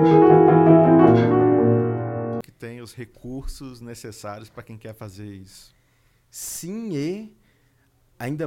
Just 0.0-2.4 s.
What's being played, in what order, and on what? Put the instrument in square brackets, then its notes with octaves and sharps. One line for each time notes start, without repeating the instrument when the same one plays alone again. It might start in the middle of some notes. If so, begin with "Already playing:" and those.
Already playing: [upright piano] E3 [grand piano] A#4
[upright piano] E3 [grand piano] G#4
[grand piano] F#4
[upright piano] E3 [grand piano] F4
[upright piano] E3 [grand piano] F4
[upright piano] E3 [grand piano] E4
[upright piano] C4 [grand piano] E4
[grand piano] F#4
[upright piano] A#2 [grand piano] F4
[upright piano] D4
[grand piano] F#4
[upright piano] D4
A#2